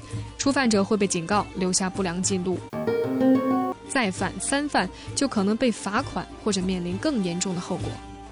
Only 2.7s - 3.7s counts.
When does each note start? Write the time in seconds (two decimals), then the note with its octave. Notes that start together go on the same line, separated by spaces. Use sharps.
2.73 D#2
2.87 A#4
3.04 C3
3.20 C4
3.35 C#5
3.50 F#4